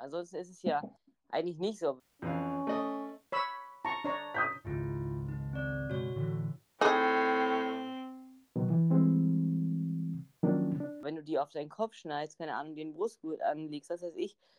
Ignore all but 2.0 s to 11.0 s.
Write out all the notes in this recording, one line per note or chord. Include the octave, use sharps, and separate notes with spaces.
F2 E3 C#4 F5
A3 D#5
C#5 B5 E6
A5 A#5 C#6
D4 C#5 A#5
D#6 G6 B6
G#1 C#2 G#2 E4 F4
D#4
C4 D5
F#1 B2 G#3 F#4 C#5
A2 D3 E3
A2 C4 D#4 G#4
B2 D#3 F#3
E3
E3 G3 G#3 C4
D#3 F3 F#3 A#3 C#4 D4
D4